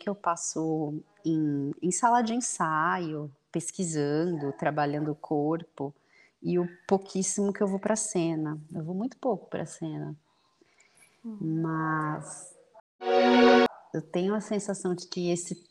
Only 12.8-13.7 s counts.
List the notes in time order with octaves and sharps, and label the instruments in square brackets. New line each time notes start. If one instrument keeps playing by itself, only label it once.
[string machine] B3 F#4 A#4 C#5 F#5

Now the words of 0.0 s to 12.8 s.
que eu passo em, em sala de ensaio, pesquisando, trabalhando o corpo, e o pouquíssimo que eu vou para cena. Eu vou muito pouco para cena. Mas